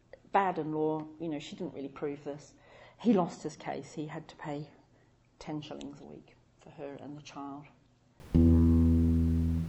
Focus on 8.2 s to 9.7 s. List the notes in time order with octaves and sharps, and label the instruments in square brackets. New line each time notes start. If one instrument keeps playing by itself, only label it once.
[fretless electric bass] E2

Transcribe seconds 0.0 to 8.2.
bad in law, you know, she didn't really prove this. He lost his case. He had to pay 10 shillings a week for her and the child.